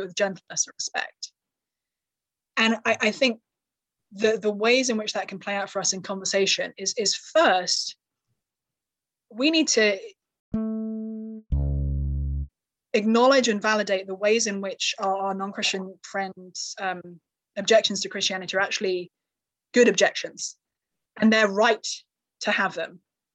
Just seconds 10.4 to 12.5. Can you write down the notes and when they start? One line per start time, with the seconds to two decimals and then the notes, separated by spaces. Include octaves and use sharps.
10.54 A3
11.52 C#2